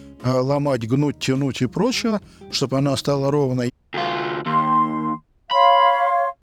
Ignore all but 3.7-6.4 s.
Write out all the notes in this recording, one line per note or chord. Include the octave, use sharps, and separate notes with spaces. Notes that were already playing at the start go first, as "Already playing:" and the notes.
D2 F4
D#2 C6
C#5 F5 B5 C6